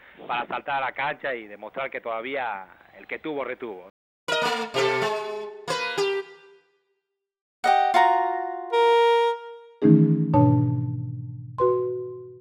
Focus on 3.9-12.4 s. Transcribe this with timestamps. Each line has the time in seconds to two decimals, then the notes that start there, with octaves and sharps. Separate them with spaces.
4.28 A#4 D#5
4.42 A3 A#3
4.74 B2 G4 A4
5.02 G#3
5.68 A#3 B4
5.98 G4
7.64 G4 D#5 F#5
7.94 F4 F#4 A#5
8.73 A#4
9.82 D#3 E3 A3 C#4 D#4 G#4
10.34 G#2 B2 D4 C#5 A5
11.58 F#4 B4 C6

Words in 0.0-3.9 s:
para saltar a la cancha y demostrar que todavía el que tuvo, retuvo.